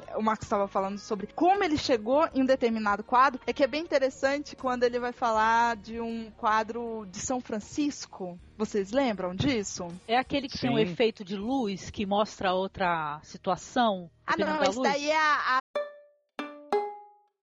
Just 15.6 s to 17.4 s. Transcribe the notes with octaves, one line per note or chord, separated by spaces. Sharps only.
D5
D4
G#4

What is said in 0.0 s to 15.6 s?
o Marcos estava falando sobre como ele chegou em um determinado quadro, é que é bem interessante quando ele vai falar de um quadro de São Francisco. Vocês lembram disso? É aquele que Sim. tem um efeito de luz que mostra outra situação ah, não, esse daí é a,